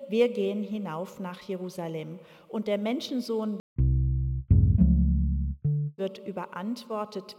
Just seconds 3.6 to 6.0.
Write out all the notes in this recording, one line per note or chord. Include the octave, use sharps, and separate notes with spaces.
C2
B1 F2 G#2 D3
C#2 F3 F#3 A3
D3